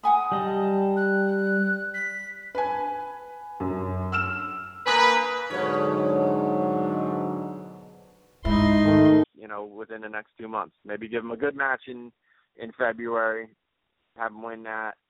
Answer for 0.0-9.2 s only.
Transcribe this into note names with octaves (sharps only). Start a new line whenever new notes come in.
F#5 G#5 B5 D#6
G3 D#5 A5
F#6
B6
B4 G#5
F#2
E6 F6 E7
A#3 B4 G#5 D#6 F#6
G#2 B2 D3 F#3 C#5
G#2 D#4 E4 C6
D#3 A3